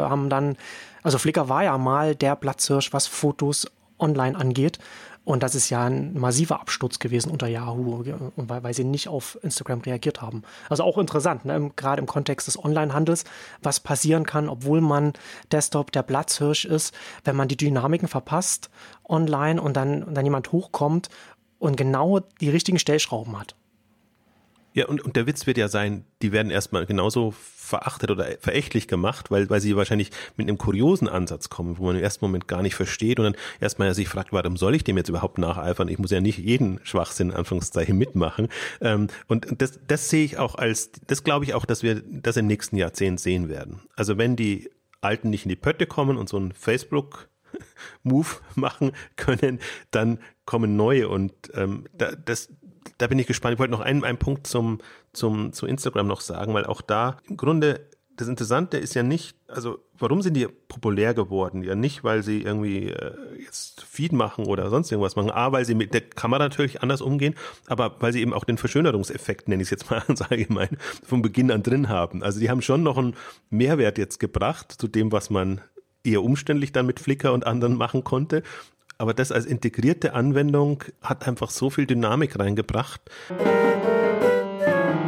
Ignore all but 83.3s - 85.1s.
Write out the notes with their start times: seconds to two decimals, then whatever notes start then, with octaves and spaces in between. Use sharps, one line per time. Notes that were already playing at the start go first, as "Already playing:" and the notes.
Already playing: F3 F#3
83.39 G#3 B4
83.45 G3 A#4
83.64 G3
83.83 A3 A#4
84.03 G#3
84.21 G3 B4
84.60 D5
84.67 F3
84.72 E3 C#5
84.88 D#3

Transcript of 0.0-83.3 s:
haben dann, also Flickr war ja mal der Platzhirsch, was Fotos online angeht. Und das ist ja ein massiver Absturz gewesen unter Yahoo, weil, weil sie nicht auf Instagram reagiert haben. Also auch interessant, ne? gerade im Kontext des Onlinehandels, was passieren kann, obwohl man Desktop der Platzhirsch ist, wenn man die Dynamiken verpasst online und dann, und dann jemand hochkommt und genau die richtigen Stellschrauben hat. Ja, und, und der Witz wird ja sein, die werden erstmal genauso verachtet oder verächtlich gemacht, weil, weil sie wahrscheinlich mit einem kuriosen Ansatz kommen, wo man im ersten Moment gar nicht versteht und dann erstmal sich fragt, warum soll ich dem jetzt überhaupt nacheifern? Ich muss ja nicht jeden Schwachsinn, in Anführungszeichen, mitmachen. Ähm, und das, das sehe ich auch als, das glaube ich auch, dass wir das im nächsten Jahrzehnt sehen werden. Also wenn die Alten nicht in die Pötte kommen und so ein Facebook Move machen können, dann kommen neue und ähm, da, das, da bin ich gespannt. Ich wollte noch einen, einen Punkt zum, zum, zu Instagram noch sagen, weil auch da im Grunde das Interessante ist ja nicht, also warum sind die populär geworden? Ja nicht, weil sie irgendwie äh, jetzt Feed machen oder sonst irgendwas machen. A, weil sie mit der Kamera natürlich anders umgehen, aber weil sie eben auch den Verschönerungseffekt, nenne ich es jetzt mal ganz allgemein, von Beginn an drin haben. Also die haben schon noch einen Mehrwert jetzt gebracht zu dem, was man eher umständlich dann mit Flickr und anderen machen konnte. Aber das als integrierte Anwendung hat einfach so viel Dynamik reingebracht.